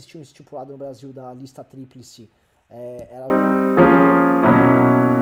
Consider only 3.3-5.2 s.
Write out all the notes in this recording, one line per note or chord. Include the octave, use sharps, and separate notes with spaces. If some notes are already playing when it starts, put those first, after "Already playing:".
Already playing: G3 C4 D#4
F3 A#3 C#4 F4 G#4
B2 F#3 A#3 C#4 E4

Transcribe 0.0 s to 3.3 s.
tinham estipulado no Brasil da lista tríplice é, era